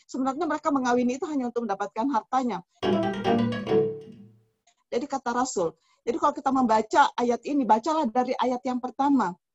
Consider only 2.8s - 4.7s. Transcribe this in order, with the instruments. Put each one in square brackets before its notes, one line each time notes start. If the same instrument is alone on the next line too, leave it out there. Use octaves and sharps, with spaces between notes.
[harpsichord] G2 F#3 C#4 F#4
E4
G4
A#4
A#2 F#3 A#3 D4 G4
B4
C#5
E2 D3 F#3